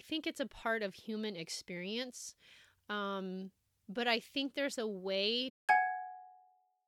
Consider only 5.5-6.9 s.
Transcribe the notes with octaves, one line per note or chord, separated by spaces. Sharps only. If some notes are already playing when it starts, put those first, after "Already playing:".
F#5 G#5 G#6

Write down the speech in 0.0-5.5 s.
think it's a part of human experience. Um, but i think there's a way